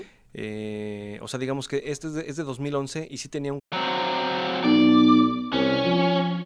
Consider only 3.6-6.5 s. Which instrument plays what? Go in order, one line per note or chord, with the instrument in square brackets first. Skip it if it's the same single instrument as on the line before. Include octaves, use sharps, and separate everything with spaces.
[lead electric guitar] F#3 C4
[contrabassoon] B1 [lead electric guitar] D5
[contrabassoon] C2 [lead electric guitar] C#4
[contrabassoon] F3